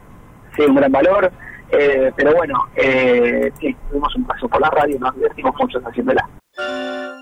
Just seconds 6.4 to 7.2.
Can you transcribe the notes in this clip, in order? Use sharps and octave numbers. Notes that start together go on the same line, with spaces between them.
C4 F#4 D5 F6 A6 F7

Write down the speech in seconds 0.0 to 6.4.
Sí, un gran valor. Eh, pero bueno, eh, sí, tuvimos un paso por la radio nos divertimos mucho haciéndola.